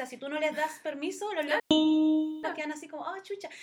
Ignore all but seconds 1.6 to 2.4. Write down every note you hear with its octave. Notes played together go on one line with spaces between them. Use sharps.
D#4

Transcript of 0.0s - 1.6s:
O sea, si tú no les das permiso, los Claro.